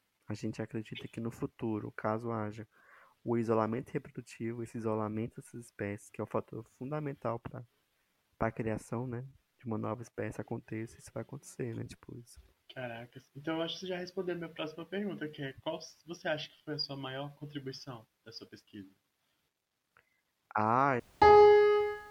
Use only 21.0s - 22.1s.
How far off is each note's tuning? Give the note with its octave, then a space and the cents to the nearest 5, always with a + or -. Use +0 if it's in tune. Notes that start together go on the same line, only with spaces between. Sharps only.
G#4 +5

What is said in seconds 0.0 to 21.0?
a gente acredita que no futuro, caso haja o isolamento reprodutivo, esse isolamento dessas espécies, que é o fator fundamental para a criação, né, de uma nova espécie aconteça, isso vai acontecer, né, tipo isso. Caracas. Então eu acho que você já respondeu a minha próxima pergunta, que é qual você acha que foi a sua maior contribuição da sua pesquisa? Ai,